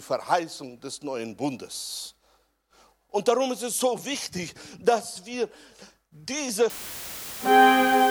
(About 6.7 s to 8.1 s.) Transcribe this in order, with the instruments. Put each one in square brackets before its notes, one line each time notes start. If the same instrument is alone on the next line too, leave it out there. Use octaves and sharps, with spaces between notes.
[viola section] C4 G#4 G5